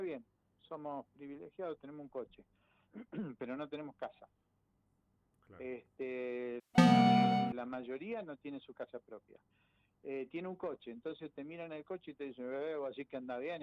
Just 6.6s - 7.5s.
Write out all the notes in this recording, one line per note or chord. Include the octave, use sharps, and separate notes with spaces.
C3 F3 G3 A#3 B3 F#5